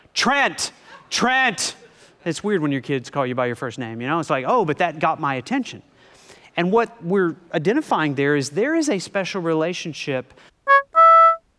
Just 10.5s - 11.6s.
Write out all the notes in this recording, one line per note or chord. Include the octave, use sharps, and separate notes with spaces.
C#5
E5